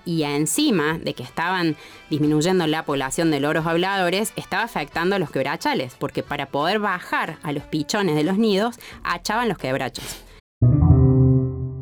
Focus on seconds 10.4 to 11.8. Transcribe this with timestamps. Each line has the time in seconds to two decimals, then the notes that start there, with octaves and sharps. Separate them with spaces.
10.62 B2
10.72 D3
10.81 E2
10.91 C3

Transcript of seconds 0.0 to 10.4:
y encima de que estaban disminuyendo la población de loros habladores, estaba afectando a los quebrachales, porque para poder bajar a los pichones de los nidos, achaban los quebrachos